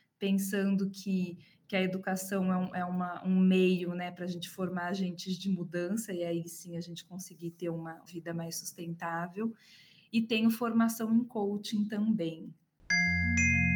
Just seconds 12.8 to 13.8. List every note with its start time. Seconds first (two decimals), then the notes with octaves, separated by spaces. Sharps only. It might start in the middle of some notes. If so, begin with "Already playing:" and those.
12.90 F3 G#6 C7
13.06 F2
13.22 A#3
13.37 C3 C7 D#7
13.53 F3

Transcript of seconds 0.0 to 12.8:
pensando que, que a educação é, um, é uma, um meio né, para a gente formar agentes de mudança e aí sim a gente conseguir ter uma vida mais sustentável. E tenho formação em coaching também.